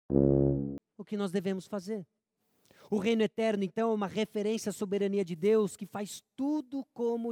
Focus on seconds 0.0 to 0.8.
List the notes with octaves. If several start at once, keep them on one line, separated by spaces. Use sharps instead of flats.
C#2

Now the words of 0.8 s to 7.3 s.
o que nós devemos fazer. O reino eterno, então, é uma referência à soberania de Deus que faz tudo como